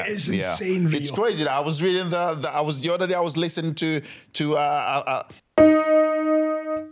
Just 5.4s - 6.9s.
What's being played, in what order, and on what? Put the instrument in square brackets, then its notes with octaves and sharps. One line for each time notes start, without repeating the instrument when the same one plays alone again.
[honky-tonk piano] D#4